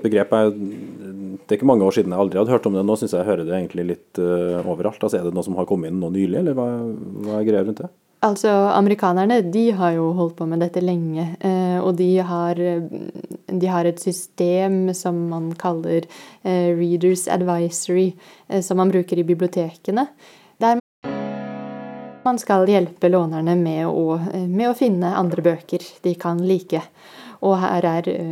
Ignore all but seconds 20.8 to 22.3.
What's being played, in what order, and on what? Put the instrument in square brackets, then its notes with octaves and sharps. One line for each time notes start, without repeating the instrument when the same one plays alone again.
[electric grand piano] C#3 G#3 [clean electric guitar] B3 C#4 E4